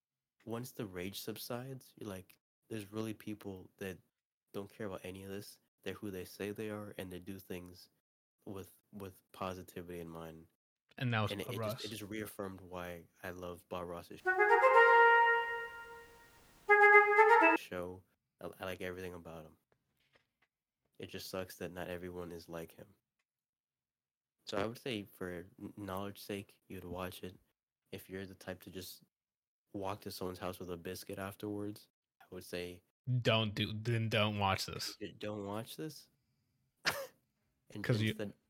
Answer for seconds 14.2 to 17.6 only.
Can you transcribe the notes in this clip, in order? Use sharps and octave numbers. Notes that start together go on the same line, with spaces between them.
F#4
G#4
A#4
C5
A#4
G#4
G#4
G#4
A4
A#4
E4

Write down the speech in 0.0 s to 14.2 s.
once the rage subsides, you're like, there's really people that don't care about any of this. They're who they say they are, and they do things with with positivity in mind. And that was and it, it, just, it just reaffirmed why I love Bob Ross's